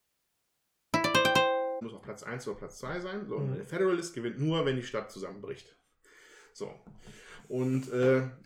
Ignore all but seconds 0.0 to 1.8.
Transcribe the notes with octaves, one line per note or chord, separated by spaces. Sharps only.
E4
D5
C5
G5
C5